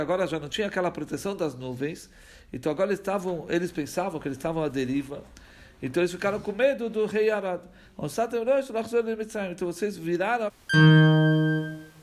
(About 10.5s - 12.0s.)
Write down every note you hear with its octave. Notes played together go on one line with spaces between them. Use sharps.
D#3 G6